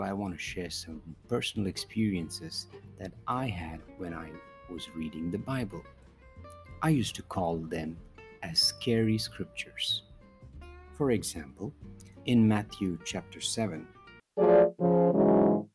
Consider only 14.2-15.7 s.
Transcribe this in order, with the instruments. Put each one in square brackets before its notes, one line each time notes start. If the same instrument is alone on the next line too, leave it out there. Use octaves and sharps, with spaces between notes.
[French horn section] F3 F#3 A3 G#4 D5
C#3 F3
G#2 C#3 E3 F#3 G#3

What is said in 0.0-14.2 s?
I want to share some personal experiences that I had when I was reading the Bible. I used to call them as scary scriptures. For example, in Matthew chapter 7,